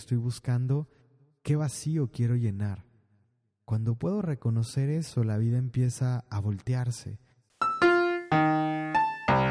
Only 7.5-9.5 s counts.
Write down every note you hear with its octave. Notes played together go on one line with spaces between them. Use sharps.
E6
F4
D#3
A5
C2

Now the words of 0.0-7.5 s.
estoy buscando, qué vacío quiero llenar. Cuando puedo reconocer eso, la vida empieza a voltearse